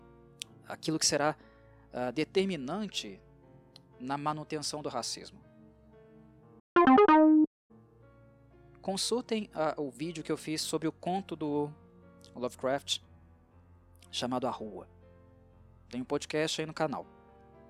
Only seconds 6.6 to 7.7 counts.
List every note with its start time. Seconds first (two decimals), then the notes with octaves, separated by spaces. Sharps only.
6.76 F4
6.87 C4
6.98 G#4
7.08 D#4